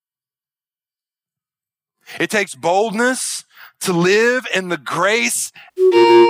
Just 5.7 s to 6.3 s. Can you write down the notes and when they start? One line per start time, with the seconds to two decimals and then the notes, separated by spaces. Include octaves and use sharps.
5.78 F#4
5.92 F4 A#4
6.07 F4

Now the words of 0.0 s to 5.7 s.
It takes boldness to live in the grace